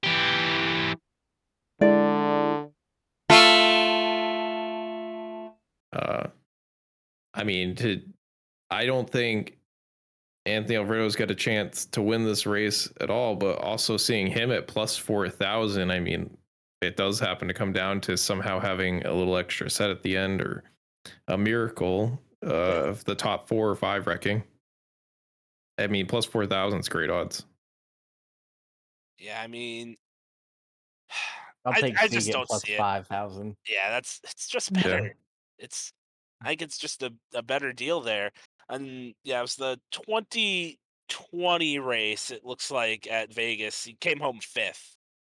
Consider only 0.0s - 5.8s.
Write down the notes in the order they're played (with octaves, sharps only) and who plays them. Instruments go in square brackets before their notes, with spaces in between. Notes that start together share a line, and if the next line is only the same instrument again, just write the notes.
[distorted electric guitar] E3 G4
[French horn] D3 [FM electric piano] G#3 E4 [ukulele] D5
[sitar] A3 F4